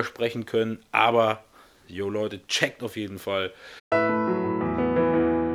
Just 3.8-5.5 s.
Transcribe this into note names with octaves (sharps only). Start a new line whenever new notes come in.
A2 B4 E5
A3
F#3
A2
E2
B3
E3
E2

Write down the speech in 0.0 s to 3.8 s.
sprechen können, aber, yo Leute, checkt auf jeden Fall